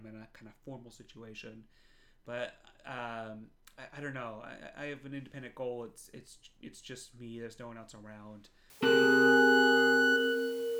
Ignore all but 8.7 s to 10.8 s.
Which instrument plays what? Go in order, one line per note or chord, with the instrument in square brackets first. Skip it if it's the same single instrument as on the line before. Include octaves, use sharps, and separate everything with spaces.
[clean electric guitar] C4 G4 A5 [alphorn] G#4 [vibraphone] A#4 [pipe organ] F#6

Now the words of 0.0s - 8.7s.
I'm in a kind of formal situation, but um, I, I don't know. I, I have an independent goal. It's it's it's just me. There's no one else around.